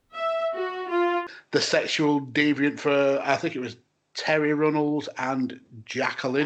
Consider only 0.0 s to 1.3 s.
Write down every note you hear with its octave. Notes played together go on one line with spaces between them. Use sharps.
E5
F#4
F4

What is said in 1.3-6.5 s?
the sexual deviant for I think it was Terri Runnels and Jacqueline.